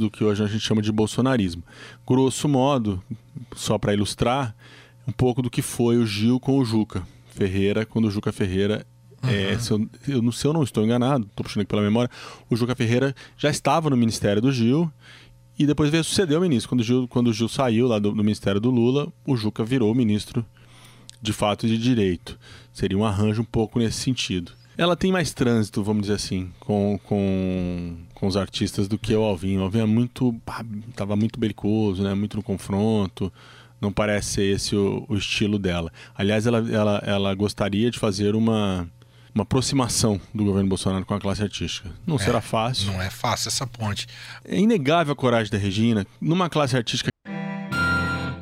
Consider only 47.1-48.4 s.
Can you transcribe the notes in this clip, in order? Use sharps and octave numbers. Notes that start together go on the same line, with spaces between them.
E3 G3
F2 C3 E3 F6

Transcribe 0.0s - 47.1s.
do que hoje a gente chama de bolsonarismo. Grosso modo, só para ilustrar, um pouco do que foi o Gil com o Juca Ferreira, quando o Juca Ferreira uhum. É, se, eu, eu, se eu não estou enganado, estou puxando aqui pela memória, o Juca Ferreira já estava no ministério do Gil E depois veio suceder o ministro. Quando o Gil, quando o Gil saiu lá do, do Ministério do Lula, o Juca virou ministro de fato de direito. Seria um arranjo um pouco nesse sentido. Ela tem mais trânsito, vamos dizer assim, com, com, com os artistas do que o Alvin. O Alvin é muito. tava muito belicoso, né? Muito no confronto. Não parece ser esse o, o estilo dela. Aliás, ela, ela, ela gostaria de fazer uma uma aproximação do governo Bolsonaro com a classe artística. Não é, será fácil. Não é fácil essa ponte. É inegável a coragem da Regina, numa classe artística